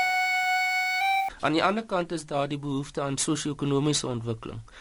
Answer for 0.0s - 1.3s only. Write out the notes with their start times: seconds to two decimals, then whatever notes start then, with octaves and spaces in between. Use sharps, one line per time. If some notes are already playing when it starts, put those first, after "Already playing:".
Already playing: F#5
1.01 G5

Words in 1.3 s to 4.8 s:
Aan die ander kant is daar die behoefte aan sosio-ekonomiese ontwikkeling